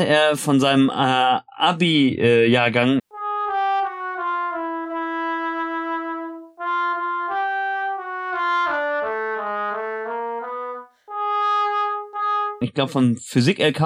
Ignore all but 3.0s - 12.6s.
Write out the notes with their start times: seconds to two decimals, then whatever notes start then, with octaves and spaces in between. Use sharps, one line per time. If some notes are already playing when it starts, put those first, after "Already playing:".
3.13 G#4
3.48 G4
3.83 F#4
4.18 F4
4.52 E4
4.87 E4
6.60 F4
6.95 F4
7.29 G4
7.98 F#4
8.33 F4
8.67 D4
9.02 A3
9.37 G#3
9.72 A3
10.06 A#3
10.41 B3
11.10 G#4
12.14 G#4